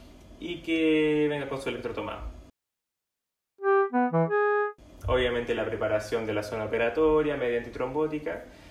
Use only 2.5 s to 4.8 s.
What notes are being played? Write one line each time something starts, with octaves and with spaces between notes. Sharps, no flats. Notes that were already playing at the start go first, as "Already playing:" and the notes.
G4
B3
E3
G#4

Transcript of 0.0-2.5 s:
y que venga con su electrotomado.